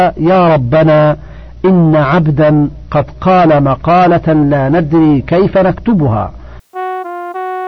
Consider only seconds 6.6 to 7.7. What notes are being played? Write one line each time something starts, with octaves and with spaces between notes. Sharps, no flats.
F#4
F4
F#4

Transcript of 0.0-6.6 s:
يا ربنا إن عبدا قد قال مقالة لا ندري كيف نكتبها.